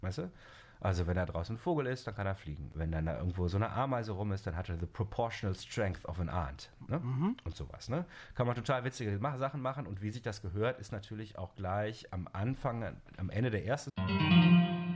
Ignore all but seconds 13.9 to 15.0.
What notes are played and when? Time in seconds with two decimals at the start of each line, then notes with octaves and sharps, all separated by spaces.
13.98 F#2
14.09 G3
14.20 D#3
14.31 F3
14.42 F3